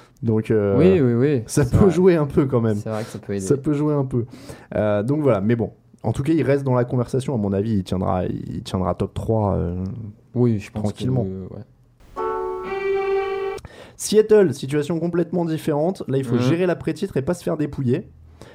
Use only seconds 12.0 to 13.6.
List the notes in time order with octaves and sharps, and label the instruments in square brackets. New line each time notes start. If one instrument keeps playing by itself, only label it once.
[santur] C#4 F#4 A4
[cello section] G4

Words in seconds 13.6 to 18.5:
Seattle, situation complètement différente. Là, il faut Mhm. gérer l'après-titre et pas se faire dépouiller.